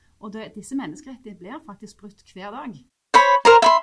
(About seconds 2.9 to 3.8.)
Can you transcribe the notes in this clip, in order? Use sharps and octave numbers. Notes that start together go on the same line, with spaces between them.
C5 C#5 B5
A#4 C5 A#5
E5 B5 C6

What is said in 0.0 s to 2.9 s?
Og det, disse menneskerettighetene blir faktisk brutt hver dag